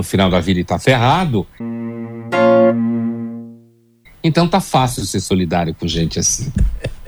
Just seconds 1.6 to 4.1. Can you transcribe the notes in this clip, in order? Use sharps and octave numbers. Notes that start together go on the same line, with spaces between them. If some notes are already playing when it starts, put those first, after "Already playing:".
Already playing: A#2
A#2 F3 C#4 F4 C#5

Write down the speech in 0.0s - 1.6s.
final da vida e está ferrado,